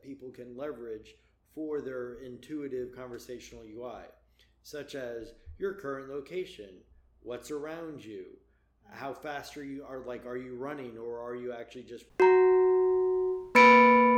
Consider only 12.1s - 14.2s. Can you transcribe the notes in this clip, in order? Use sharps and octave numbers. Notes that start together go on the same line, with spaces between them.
F#4 A#5
A#3 B4 B5 A6 C#7 D7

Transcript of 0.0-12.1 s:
people can leverage for their intuitive conversational UI, such as your current location, what's around you, how fast are you are like are you running or are you actually just